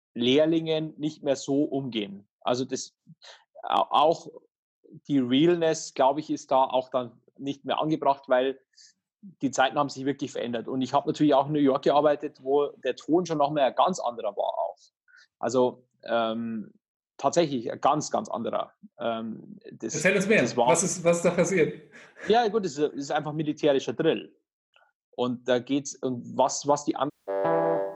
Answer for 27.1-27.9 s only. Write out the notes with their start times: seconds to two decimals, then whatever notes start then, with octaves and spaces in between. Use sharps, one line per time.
27.28 G2
27.45 E3